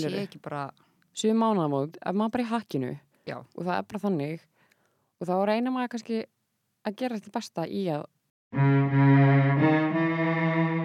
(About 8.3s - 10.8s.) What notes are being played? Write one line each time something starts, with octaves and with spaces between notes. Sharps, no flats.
C#3
C#3
D#3
E3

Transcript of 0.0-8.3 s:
sé ekki bara, Sjöu mánaðamót, ef maður bara í hakkinu já, og það er bara þannig og þá reynir maður kannski að gera þetta besta í að